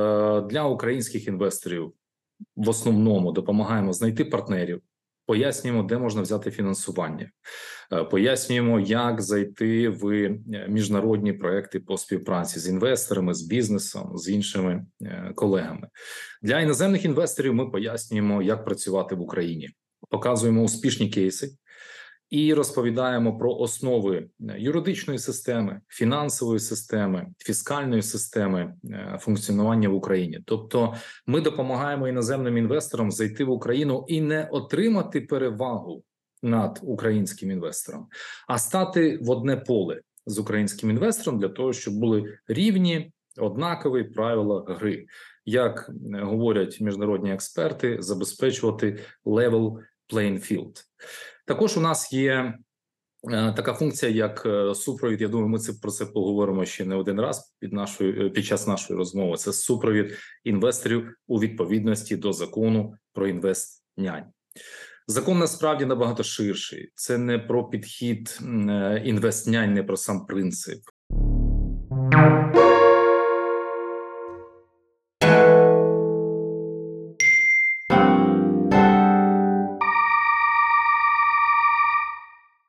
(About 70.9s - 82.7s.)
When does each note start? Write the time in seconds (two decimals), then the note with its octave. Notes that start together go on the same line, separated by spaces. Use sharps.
71.10 D1
71.91 C3
72.12 D#3
72.54 F4 A#4 C#5
75.21 E3 G#3 A3 B4 F#5
77.20 C7
77.90 G2 F3 A#3 C4 F#5
78.71 G3 G#4 A4 C5 E5 F#5
79.81 A#5 D6